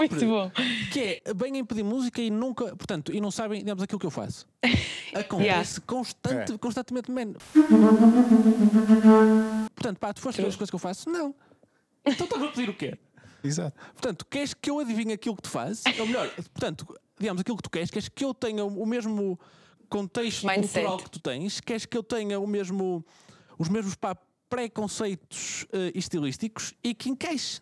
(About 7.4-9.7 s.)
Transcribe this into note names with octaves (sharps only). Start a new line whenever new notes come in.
D#4
A3
G#3
A3
A#3
B3
A3
A3
G#3
A3
A3
A3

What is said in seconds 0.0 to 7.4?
muito bom. Que é, vêm pedir música e nunca, portanto, e não sabem, digamos, aquilo que eu faço. Acontece constante, É. constantemente, man.